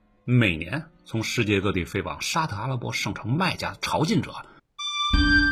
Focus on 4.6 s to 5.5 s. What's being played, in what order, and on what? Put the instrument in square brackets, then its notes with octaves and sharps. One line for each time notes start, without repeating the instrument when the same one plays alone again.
[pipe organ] D6
[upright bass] D4 [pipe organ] G6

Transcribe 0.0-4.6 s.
每年从世界各地飞往沙特阿拉伯圣城麦加的朝觐者